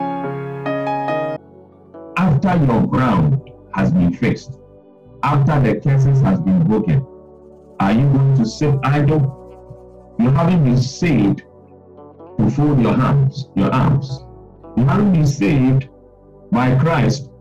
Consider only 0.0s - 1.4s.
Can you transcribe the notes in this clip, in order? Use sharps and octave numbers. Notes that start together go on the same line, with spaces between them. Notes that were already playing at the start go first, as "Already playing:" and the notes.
Already playing: C#3 F3 C#4 C#5 G#5
C#3
C#4 D#5
G#5
D#3 D#5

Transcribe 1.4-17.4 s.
After your ground has been fixed, after the curses has been broken, are you going to sit idle? You haven't been saved to fold your hands, your arms. You haven't been saved by Christ